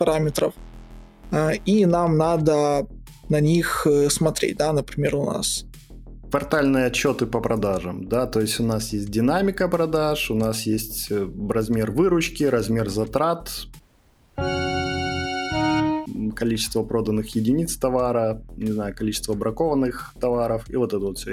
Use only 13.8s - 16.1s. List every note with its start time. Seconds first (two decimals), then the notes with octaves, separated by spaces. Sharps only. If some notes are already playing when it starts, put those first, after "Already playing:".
14.38 F1 E2 D3 C#4 F#4 F#5 F6
15.51 D1 A#2 D#4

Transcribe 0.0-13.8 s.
параметров, э, и нам надо на них э, смотреть, да, например, у нас Портальные отчеты по продажам, да, то есть у нас есть динамика продаж, у нас есть размер выручки, размер затрат,